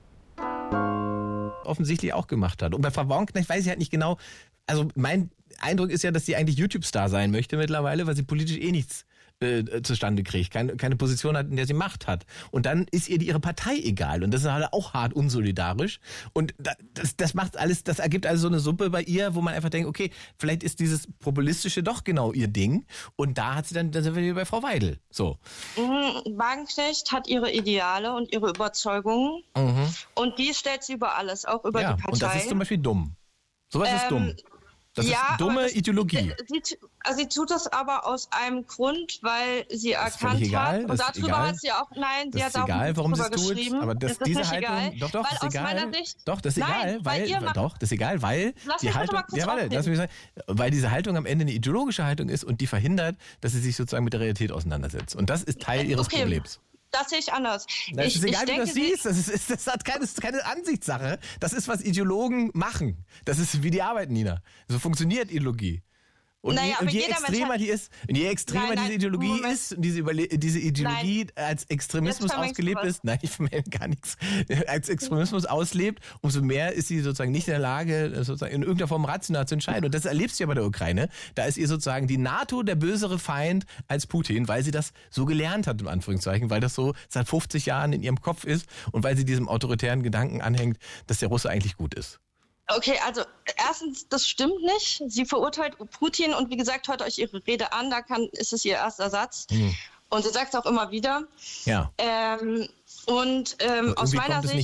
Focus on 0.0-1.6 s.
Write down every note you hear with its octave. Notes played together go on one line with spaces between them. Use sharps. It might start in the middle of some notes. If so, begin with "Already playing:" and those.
B3 D4 E4
G#2 C5 F5 C#6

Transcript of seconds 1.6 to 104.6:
offensichtlich auch gemacht hat. Und bei Frau Wagenknecht weiß ich halt nicht genau, also mein Eindruck ist ja, dass sie eigentlich YouTube-Star sein möchte mittlerweile, weil sie politisch eh nichts äh, zustande kriegt, keine, keine Position hat, in der sie Macht hat. Und dann ist ihr die, ihre Partei egal. Und das ist halt auch hart unsolidarisch. Und da, das, das macht alles, das ergibt also so eine Suppe bei ihr, wo man einfach denkt, okay, vielleicht ist dieses Populistische doch genau ihr Ding. Und da hat sie dann, da sind wir wieder bei Frau Weidel. So. Mhm, Wagenknecht hat ihre Ideale und ihre Überzeugungen Mhm. und die stellt sie über alles, auch über Ja, die Partei. und das ist zum Beispiel dumm. Sowas ist Ähm, dumm. Das ja, ist dumme das- Ideologie. Sie, also sie tut das aber aus einem Grund, weil sie ist erkannt egal, hat, das und darüber egal. hat sie auch, nein, sie Das hat ist auch egal, warum sie es tut, aber das, ist diese nicht Haltung, egal, doch, doch, weil ist aus egal. meiner Sicht, doch, das ist nein, egal, weil, macht- doch, das ist egal, weil die Haltung, ja, warte, lass mich sagen, weil diese Haltung am Ende eine ideologische Haltung ist und die verhindert, dass sie sich sozusagen mit der Realität auseinandersetzt. Und das ist Teil ihres Okay. Problems. Das sehe ich anders. Na, es ich, ist egal, wie du das sie- siehst. Das, ist, das hat keine, das ist keine Ansichtssache. Das ist, was Ideologen machen. Das ist, wie die arbeiten, Nina. So funktioniert Ideologie. Und, Naja, je, und je extremer die ist, und je extremer Nein, nein, diese Ideologie Moment. ist und diese, Überle diese Ideologie als Extremismus ausgelebt ist, nein, ich vermenge gar nichts, als Extremismus auslebt, umso mehr ist sie sozusagen nicht in der Lage, sozusagen in irgendeiner Form rational zu entscheiden. Und das erlebst du ja bei der Ukraine. Da ist ihr sozusagen die NATO der bösere Feind als Putin, weil sie das so gelernt hat, im Anführungszeichen, weil das so seit 50 Jahren in ihrem Kopf ist und weil sie diesem autoritären Gedanken anhängt, dass der Russe eigentlich gut ist. Okay, also erstens, das stimmt nicht. Sie verurteilt Putin und wie gesagt, hört euch ihre Rede an, da kann, ist es ihr erster Satz. Hm. Und sie sagt es auch immer wieder. Ja. Ähm, und ähm, aus meiner kommt es Sicht.